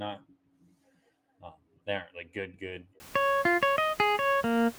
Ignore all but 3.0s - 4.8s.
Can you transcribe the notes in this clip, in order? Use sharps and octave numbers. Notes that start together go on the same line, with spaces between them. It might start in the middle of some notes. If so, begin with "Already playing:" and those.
C#5
F4
C#5
D#5
G#4
C#5
A#3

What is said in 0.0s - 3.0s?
Not, uh, they aren't like good, good,